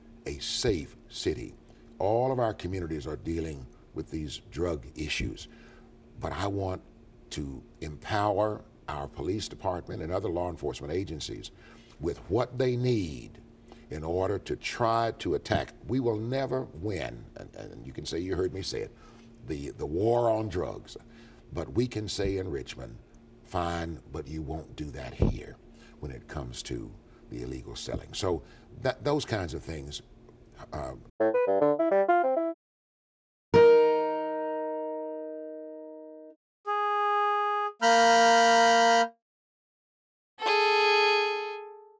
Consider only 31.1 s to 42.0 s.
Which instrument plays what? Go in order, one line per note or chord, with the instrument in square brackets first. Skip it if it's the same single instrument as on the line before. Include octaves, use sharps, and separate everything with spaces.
[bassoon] A2
B4
G2
D3
E4
G3
F4
C4
E4
[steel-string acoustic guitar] D#4 A#4
[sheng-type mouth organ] G#4
A#3 A#5 B5 F6 G6
[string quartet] G#4 A4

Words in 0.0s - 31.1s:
a safe city. All of our communities are dealing with these drug issues, but I want to empower our police department and other law enforcement agencies with what they need in order to try to attack. We will never win, and, and, you can say you heard me say it, the, the war on drugs. But we can say in Richmond, fine, but you won't do that here when it comes to the illegal selling. So that, those kinds of things uh,